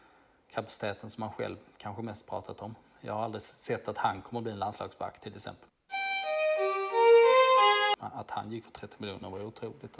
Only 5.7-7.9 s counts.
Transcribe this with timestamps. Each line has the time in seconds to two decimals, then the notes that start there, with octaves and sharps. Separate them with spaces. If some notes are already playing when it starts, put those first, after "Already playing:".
5.91 G5
6.25 D#5
6.58 G4
6.92 A#4
7.26 C5
7.60 G#4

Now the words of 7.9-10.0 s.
Att han gick för 30 miljoner var otroligt.